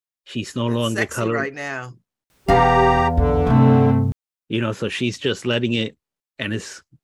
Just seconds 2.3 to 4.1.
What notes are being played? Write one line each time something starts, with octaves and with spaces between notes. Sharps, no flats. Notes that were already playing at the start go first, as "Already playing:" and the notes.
E1 E2 D4 G4 F5 A#5
B1 F2 D3
G2 C3 A3 C4